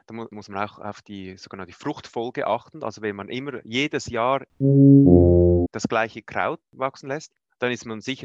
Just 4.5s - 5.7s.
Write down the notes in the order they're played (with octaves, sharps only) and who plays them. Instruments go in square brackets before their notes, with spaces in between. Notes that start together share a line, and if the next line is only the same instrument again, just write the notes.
[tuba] C#3
F2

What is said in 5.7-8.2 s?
das gleiche Kraut wachsen lässt, dann ist man sicher,